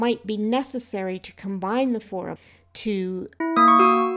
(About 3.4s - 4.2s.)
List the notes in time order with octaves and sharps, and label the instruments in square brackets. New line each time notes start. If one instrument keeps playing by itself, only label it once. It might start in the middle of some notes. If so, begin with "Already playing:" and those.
Already playing: [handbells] E4
A#3 D#6
C#6
F#4 E6